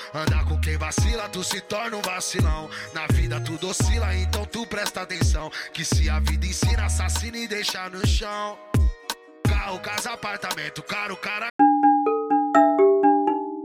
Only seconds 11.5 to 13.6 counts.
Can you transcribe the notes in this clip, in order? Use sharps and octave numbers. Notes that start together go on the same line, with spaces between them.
D4
D4
A4
D4
D4 E5 E6
G4
D4
D#4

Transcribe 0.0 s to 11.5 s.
Andar com quem vacila, tu se torna um vacilão. Na vida tudo oscila, então tu presta atenção. Que se a vida ensina, assassina e deixa no chão. Carro, casa, apartamento, caro, cara,